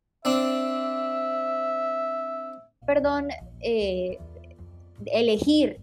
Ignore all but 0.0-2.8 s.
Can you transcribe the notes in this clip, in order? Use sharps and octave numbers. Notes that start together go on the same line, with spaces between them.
C4 D4 E5